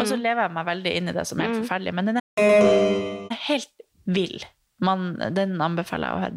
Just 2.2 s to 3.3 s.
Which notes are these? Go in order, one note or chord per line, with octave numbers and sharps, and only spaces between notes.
G#3
G#3
G2